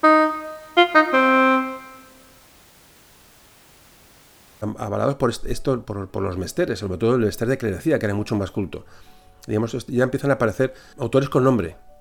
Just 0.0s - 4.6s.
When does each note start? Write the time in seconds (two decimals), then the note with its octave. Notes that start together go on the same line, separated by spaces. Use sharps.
0.03 D#4
0.77 F4
0.95 D#4
1.13 C4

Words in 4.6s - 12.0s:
avalados por esto, por, los mesteres, sobre todo el mester de clerecía, que era mucho más culto. Digamos, ya empiezan a aparecer autores con nombre.